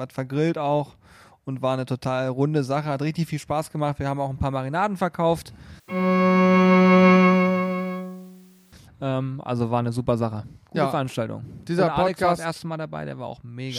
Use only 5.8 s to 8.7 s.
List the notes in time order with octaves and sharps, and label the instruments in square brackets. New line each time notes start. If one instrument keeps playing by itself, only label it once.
[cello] F#3 C#5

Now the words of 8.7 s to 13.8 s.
Ähm, also war eine super Sache. Gute Ja. Veranstaltung. Dieser und Alex war Podcast- das erste Mal dabei, der war auch mega.